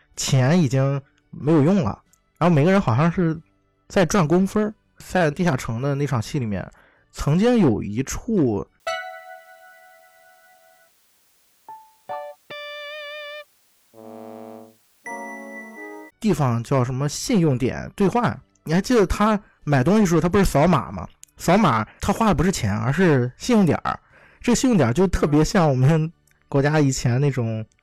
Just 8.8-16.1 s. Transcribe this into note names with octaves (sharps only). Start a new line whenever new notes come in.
E5 F#5 F#6 B6
A5
D5 F#5 A5 D6
D5
A2 A#3
F#3 A3 A#3 C#4 B6
D#4 G#4